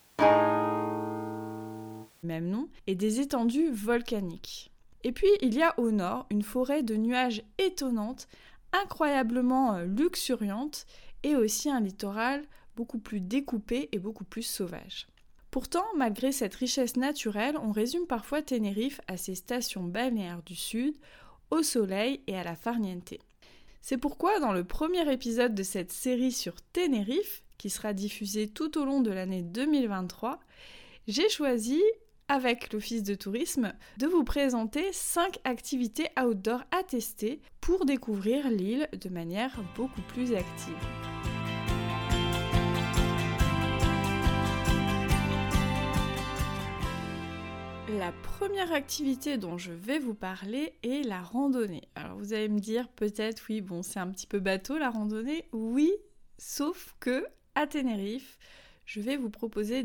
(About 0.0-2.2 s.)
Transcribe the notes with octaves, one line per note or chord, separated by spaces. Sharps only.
A2 D#4 G#4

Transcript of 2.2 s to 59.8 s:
même nom, et des étendues volcaniques. Et puis il y a au nord une forêt de nuages étonnante, incroyablement euh, luxuriante, et aussi un littoral beaucoup plus découpé et beaucoup plus sauvage. Pourtant, malgré cette richesse naturelle, on résume parfois Tenerife à ses stations balnéaires du sud, au soleil et à la farniente. C'est pourquoi dans le premier épisode de cette série sur Tenerife, qui sera diffusé tout au long de l'année 2023, j'ai choisi avec l'Office de tourisme de vous présenter 5 activités outdoor à tester pour découvrir l'île de manière beaucoup plus active. La première activité dont je vais vous parler est la randonnée. Alors vous allez me dire peut-être oui, bon c'est un petit peu bateau la randonnée. Oui, sauf que à Tenerife, je vais vous proposer